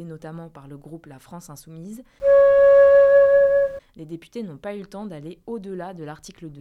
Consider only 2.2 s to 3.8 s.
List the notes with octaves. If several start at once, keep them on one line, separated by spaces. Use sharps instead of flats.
C#5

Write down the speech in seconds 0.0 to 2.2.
notamment par le groupe La France Insoumise,